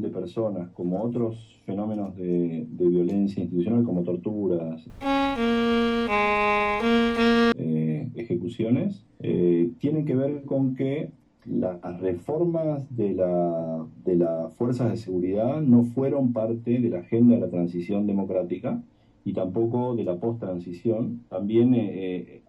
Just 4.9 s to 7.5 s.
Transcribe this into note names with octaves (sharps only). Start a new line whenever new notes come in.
C#4
A#3
G#3
A#3
A#3